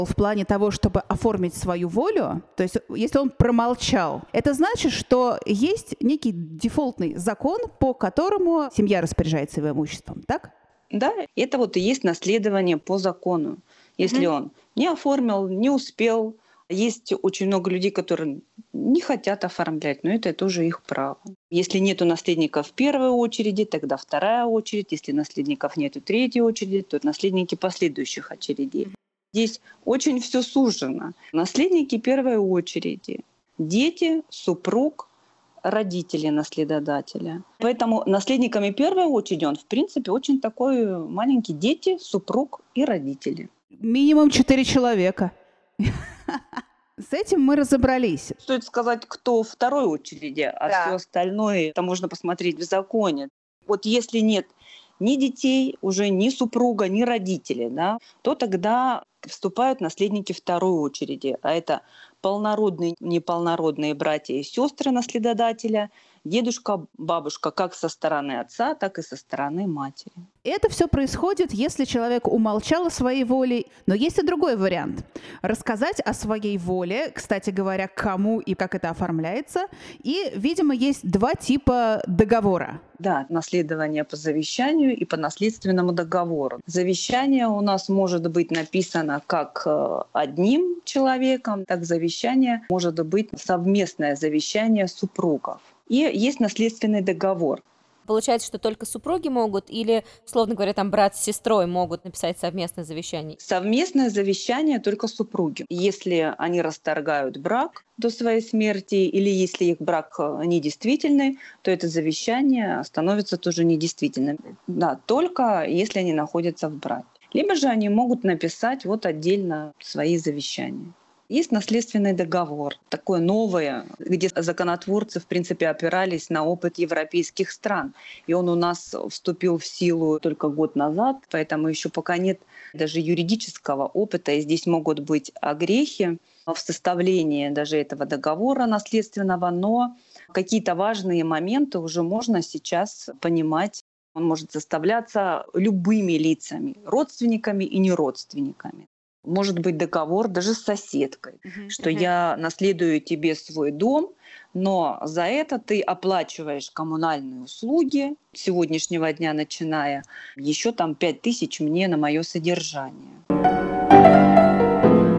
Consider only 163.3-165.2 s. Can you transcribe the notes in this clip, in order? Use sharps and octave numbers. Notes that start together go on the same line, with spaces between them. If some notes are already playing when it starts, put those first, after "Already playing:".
Already playing: D#2 D3 F#3 A#3 D4
F#5
G2 D3 G3 B3 D4 G5
E5
F5
E5
A#4
A2 F3 G#3 C4 B4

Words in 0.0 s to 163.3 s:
в плане того, чтобы оформить свою волю, то есть, если он промолчал, это значит, что есть некий дефолтный закон, по которому семья распоряжается его имуществом, так? Да, это вот и есть наследование по закону. Если mm-hmm. он не оформил, не успел, Есть очень много людей, которые не хотят оформлять, но это тоже их право. Если нет наследников в первой очереди, тогда вторая очередь. Если наследников нет в третьей очереди, то наследники последующих очередей. Здесь очень все сужено. Наследники первой очереди, дети, супруг, родители наследодателя. Поэтому наследниками первой очереди он, в принципе, очень такой маленький дети, супруг и родители. Минимум четыре человека. С этим мы разобрались. Стоит сказать, кто в второй очереди, а да. все остальное это можно посмотреть в законе. Вот если нет ни детей, уже ни супруга, ни родителей, да, то тогда вступают наследники второй очереди, а это полнородные, неполнородные братья и сестры наследодателя, дедушка, бабушка как со стороны отца, так и со стороны матери. Это все происходит, если человек умолчал о своей воле. Но есть и другой вариант. Рассказать о своей воле, кстати говоря, кому и как это оформляется. И, видимо, есть два типа договора. Да, наследование по завещанию и по наследственному договору. Завещание у нас может быть написано как э, одним человеком, так завещание может быть совместное завещание супругов. И есть наследственный договор. Получается, что только супруги могут или, словно говоря, там брат с сестрой могут написать совместное завещание? Совместное завещание только супруги. Если они расторгают брак до своей смерти или если их брак э, недействительный, то это завещание становится тоже недействительным. Да, только если они находятся в браке. Либо же они могут написать вот отдельно свои завещания. Есть наследственный договор, такое новое, где законотворцы, в принципе, опирались на опыт европейских стран. И он у нас вступил в силу только год назад, поэтому еще пока нет даже юридического опыта, и здесь могут быть огрехи в составлении даже этого договора наследственного, но какие-то важные моменты уже можно сейчас понимать. Он может составляться любыми лицами, родственниками и неродственниками может быть договор даже с соседкой, uh-huh, что uh-huh. я наследую тебе свой дом, но за это ты оплачиваешь коммунальные услуги с сегодняшнего дня начиная, еще там 5 тысяч мне на мое содержание.